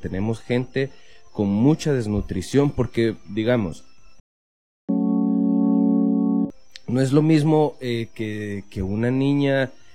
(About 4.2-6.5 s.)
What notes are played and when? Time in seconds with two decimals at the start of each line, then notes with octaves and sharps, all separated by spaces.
4.89 F#3 A3 C#4